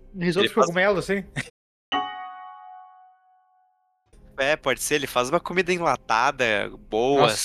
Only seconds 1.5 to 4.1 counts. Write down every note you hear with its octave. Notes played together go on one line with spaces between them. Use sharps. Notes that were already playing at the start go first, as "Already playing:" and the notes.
F#5 G#5 C#6 D#6 A#6 F#7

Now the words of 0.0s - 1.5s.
Risoto Ele de faz- cogumelo, assim.